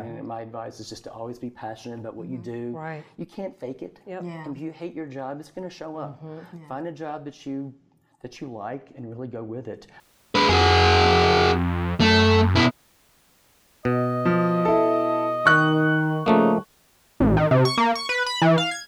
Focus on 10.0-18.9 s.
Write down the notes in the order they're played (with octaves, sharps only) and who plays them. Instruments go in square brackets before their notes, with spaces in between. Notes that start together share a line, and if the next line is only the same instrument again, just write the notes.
[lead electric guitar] G#3 B4
[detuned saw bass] F2 [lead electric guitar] F#4 G#4
[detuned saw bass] F#2 [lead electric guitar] A3
[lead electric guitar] B2 E4
[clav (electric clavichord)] B2 [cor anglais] D#5
[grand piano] F3
E4 A4
[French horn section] D#3 [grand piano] C#6 F#6
[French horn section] C#3 [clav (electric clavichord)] F3 A3 A#3 [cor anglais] D#4
[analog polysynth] A1
D#3
C3
C#6
A#3
C#6
B4
B5
E3
F5
G#6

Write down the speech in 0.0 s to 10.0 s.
And my advice is just to always be passionate about what you do. Right. You can't fake it. Yep. Yeah. And if you hate your job, it's going to show up. Find a job that you that you like and really go with it.